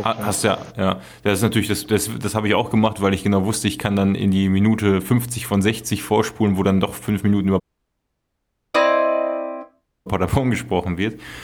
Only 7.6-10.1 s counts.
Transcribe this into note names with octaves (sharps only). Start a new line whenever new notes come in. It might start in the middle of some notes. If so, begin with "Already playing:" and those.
C4 E4 D5 D#5